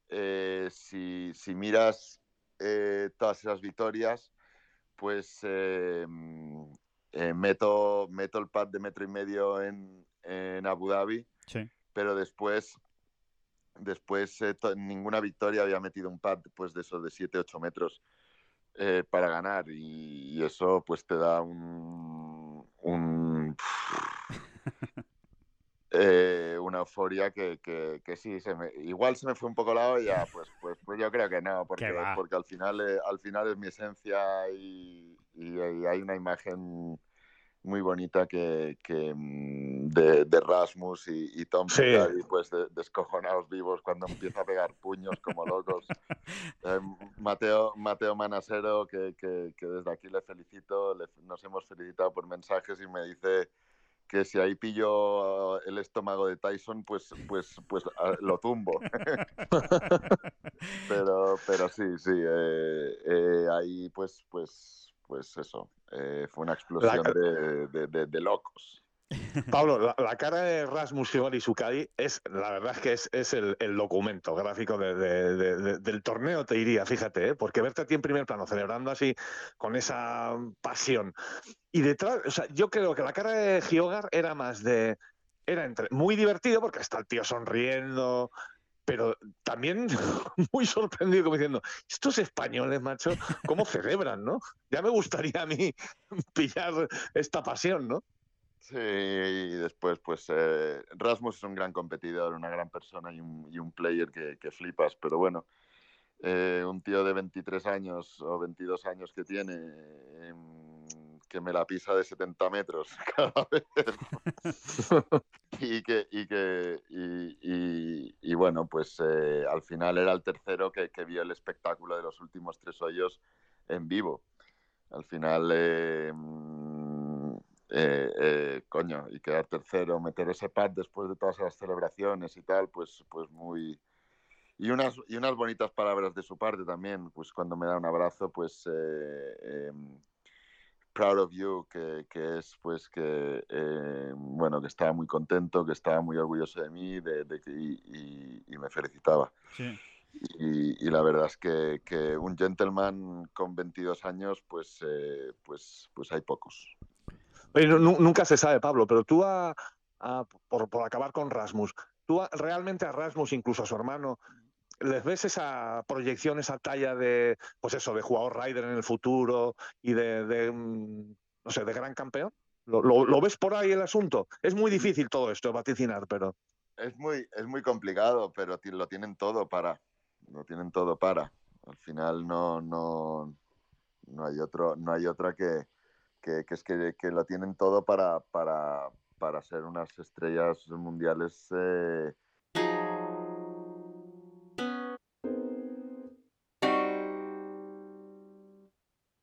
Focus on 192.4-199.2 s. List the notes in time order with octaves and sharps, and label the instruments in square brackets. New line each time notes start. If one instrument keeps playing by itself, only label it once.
[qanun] F3 F#3 D#4 G#4
B3 C#4
[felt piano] B3 C4 D#4 G#4 A#4 C5
[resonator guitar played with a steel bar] G3 C4 D#4 F#4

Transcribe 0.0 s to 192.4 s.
si, miras todas esas victorias, pues em, meto, meto el pad de metro y medio en, en Abu Dhabi. Pero después Después eh, ninguna victoria había metido un pad pues, de esos de 7-8 metros eh, para ganar. Y, eso pues te da un, eh, una euforia que, que, sí, se me, igual se me fue un poco la olla, pues, pues, pues yo creo que no, porque, porque al, final, al final es mi esencia y, y hay una imagen muy bonita que, mm, de, Rasmus y, Tom y pues descojonados vivos cuando empieza a pegar puños como locos. Eh, Mateo, Mateo Manasero, que, desde aquí le felicito, nos hemos felicitado por mensajes y me dice que si ahí pillo el estómago de Tyson, pues, pues, pues lo tumbo. pero, pero sí, sí, eh, eh, ahí pues, pues, pues eso, eh, fue una explosión de, locos. Pablo, la, cara de Rasmus y Sukadi es, la verdad es que es, es el, documento gráfico del torneo, te diría, fíjate, ¿eh? porque verte a ti en primer plano celebrando así con esa pasión. Y detrás, o sea, yo creo que la cara de Giogar era más de. Era entre, muy divertido porque está el tío sonriendo, pero también muy sorprendido como diciendo, estos españoles, macho, ¿cómo celebran, no? Ya me gustaría a mí pillar esta pasión, ¿no? Sí, y después, pues eh, Rasmus es un gran competidor, una gran persona y un, player que, flipas, pero bueno, eh, un tío de 23 años o 22 años que tiene, em, que me la pisa de 70 metros cada vez. y que, y, que y, bueno, pues eh, al final era el tercero que, vio el espectáculo de los últimos tres hoyos en vivo. Al final, eh, mm, eh, coño, y quedar tercero, meter ese pad después de todas las celebraciones y tal, pues, pues muy... Y unas, y unas bonitas palabras de su parte también, pues cuando me da un abrazo, pues em, proud of you, que, es pues que eh, bueno que estaba muy contento, que estaba muy orgulloso de mí, de, que, y, me felicitaba. Y, la verdad es que, un gentleman con 22 años, pues, eh, pues, pues hay pocos. nunca se sabe, Pablo, pero tú, por, por acabar con Rasmus, tú realmente a Rasmus, incluso a su hermano, ¿Les ves esa proyección, esa talla de, pues eso, de jugador rider en el futuro y de, mm, no sé, de gran campeón? ¿Lo, ves por ahí el asunto? Es muy difícil todo esto, vaticinar, pero... Es muy, es muy complicado, pero lo tienen todo para. Lo tienen todo para. Al final no, no, no hay otro, no hay otra que, que, es que, lo tienen todo para, para, para ser unas estrellas mundiales eh,